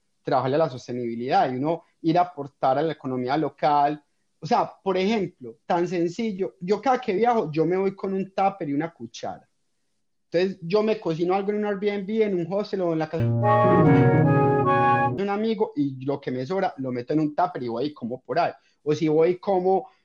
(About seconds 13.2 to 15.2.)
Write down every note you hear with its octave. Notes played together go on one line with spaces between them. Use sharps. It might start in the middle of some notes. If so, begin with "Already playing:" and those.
Already playing: A#2
G#4 D#5 G#5 C#6
F#3
F3
D#3
C#3 A#4 C#5 F#5
B2
C#3
D#3
C#3 G#4 C#5 G#5
F#4 C#5 G#5 C#6